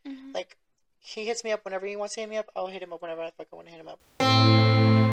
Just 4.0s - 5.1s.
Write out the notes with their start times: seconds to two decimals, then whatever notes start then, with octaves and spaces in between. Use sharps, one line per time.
4.20 A2 C4